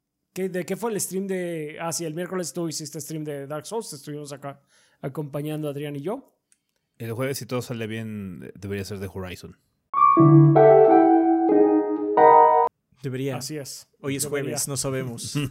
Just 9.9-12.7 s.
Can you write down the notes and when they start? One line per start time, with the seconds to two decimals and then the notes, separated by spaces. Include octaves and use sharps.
9.94 C#6 D6
10.17 D3 E4
10.55 G4 A4 E5 F#5 G5
10.88 E4 F#5 G5
11.49 D#4 G#4
12.17 A#4 D#5 F#5 G5 A#5 B5